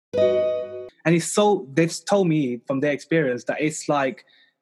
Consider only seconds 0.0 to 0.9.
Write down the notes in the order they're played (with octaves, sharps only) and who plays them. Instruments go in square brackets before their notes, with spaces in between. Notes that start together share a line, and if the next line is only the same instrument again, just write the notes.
[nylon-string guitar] B4
D#5
F#4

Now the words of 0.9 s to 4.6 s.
and it's so they've told me from their experience that it's like